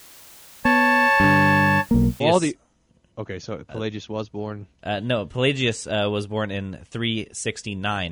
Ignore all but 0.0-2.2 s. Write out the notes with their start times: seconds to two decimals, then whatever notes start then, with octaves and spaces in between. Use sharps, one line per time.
0.65 B3 C#5 A5
1.20 G2 D3
1.91 B1 A#3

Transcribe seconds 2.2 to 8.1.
So all the okay, so Pelagius was born. Uh, no, Pelagius uh, was born in 369,